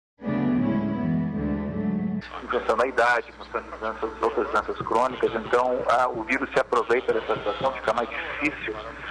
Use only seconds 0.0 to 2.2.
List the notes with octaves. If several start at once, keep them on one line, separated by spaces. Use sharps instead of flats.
D2 C#3 F#3 A3 B3 D4
A2 G#3 C#4 E4
F#2 E3 G#3 B3
D2 D3 G#3 A3
G#2 F#3 A3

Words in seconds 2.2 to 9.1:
em função da idade, em função de doenças, outras doenças crônicas, então ah, o vírus se aproveita dessa situação, fica mais difícil